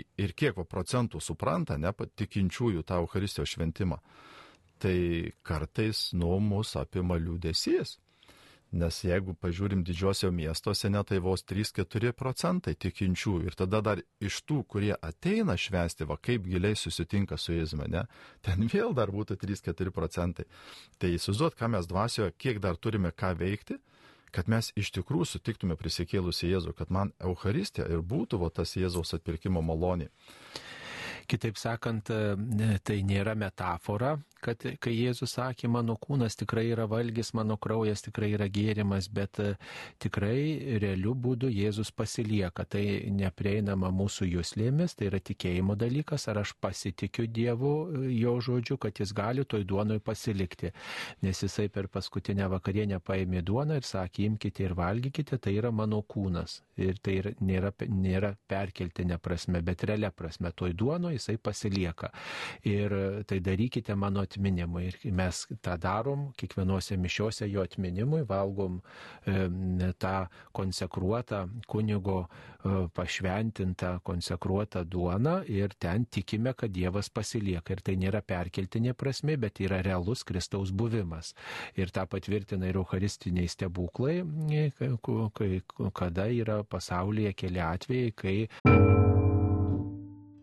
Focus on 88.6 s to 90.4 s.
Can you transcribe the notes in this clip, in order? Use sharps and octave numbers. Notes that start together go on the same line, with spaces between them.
F#1 G#2 A#3 E6 D7
D4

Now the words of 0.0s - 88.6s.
ir kiek va, procentų supranta, ne, tikinčiųjų tą Euharistijos šventimą. Tai kartais nuo mūsų apima liūdėsys. Nes jeigu pažiūrim didžiuose miestuose, net tai vos 3-4 procentai tikinčių ir tada dar iš tų, kurie ateina švesti, va kaip giliai susitinka su Jėzumi, ne, ten vėl dar būtų 3-4 procentai. Tai įsivaizduot, ką mes dvasioje, kiek dar turime ką veikti, kad mes iš tikrųjų sutiktume prisikėlusi Jėzų, kad man Euharistija ir būtų va tas Jėzaus atpirkimo malonė. Kitaip sakant, tai nėra metafora, kad kai Jėzus sakė, mano kūnas tikrai yra valgys, mano kraujas tikrai yra gėrimas, bet e, tikrai realiu būdu Jėzus pasilieka. Tai neprieinama mūsų jūslėmis, tai yra tikėjimo dalykas, ar aš pasitikiu Dievu e, jo žodžiu, kad jis gali toj duonoj pasilikti. Nes jisai per paskutinę vakarienę paėmė duoną ir sakė, imkite ir valgykite, tai yra mano kūnas. Ir tai yra, nėra, nėra perkeltinė prasme, bet realia prasme. Toj duono jisai pasilieka. Ir e, tai darykite mano atminimui. Ir mes tą darom kiekvienose mišiuose jo atminimui, valgom e, tą konsekruotą kunigo e, pašventintą konsekruotą duoną ir ten tikime, kad Dievas pasilieka. Ir tai nėra perkeltinė prasme, bet yra realus Kristaus buvimas. Ir tą patvirtina ir eucharistiniai stebuklai, kai, kada yra pasaulyje keli atvejai, kai